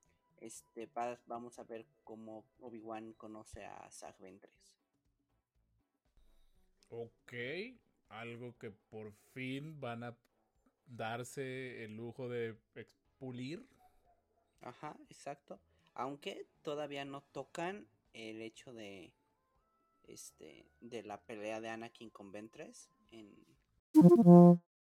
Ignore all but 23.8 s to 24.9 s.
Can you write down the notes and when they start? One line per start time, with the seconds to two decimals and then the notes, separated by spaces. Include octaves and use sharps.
23.95 D#4
24.02 F3
24.10 F4
24.17 A#3
24.24 F3